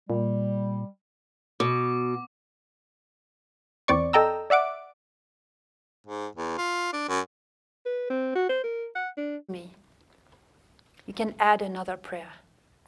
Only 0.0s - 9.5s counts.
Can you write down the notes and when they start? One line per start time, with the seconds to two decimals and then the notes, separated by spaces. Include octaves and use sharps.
0.10 A#2 G3
1.60 B2 D6
3.88 E2 C4 D5 C#6
4.13 A4 D#5 G5 A#5 E6
4.50 D5 E5 F#5 D6
6.07 G#2
6.35 E2
6.58 F4
6.93 D4
7.09 F#2
7.86 B4
8.10 C4
8.36 F#4
8.50 C5
8.64 A#4
8.96 F#5
9.18 D4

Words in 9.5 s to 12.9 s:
me, You can add another prayer.